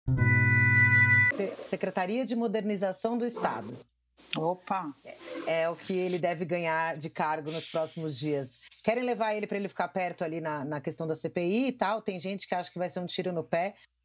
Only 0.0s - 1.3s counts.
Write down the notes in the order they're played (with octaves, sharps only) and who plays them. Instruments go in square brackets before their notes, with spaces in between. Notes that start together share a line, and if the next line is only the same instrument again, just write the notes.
[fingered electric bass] C3
[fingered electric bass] G#2 B2 [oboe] B4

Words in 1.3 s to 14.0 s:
Secretaria de Modernização do Estado. Opa! É, é, o que ele deve ganhar de cargo nos próximos dias. Querem levar ele para ele ficar perto ali na, na questão da CPI e tal. Tem gente que acha que vai ser um tiro no pé.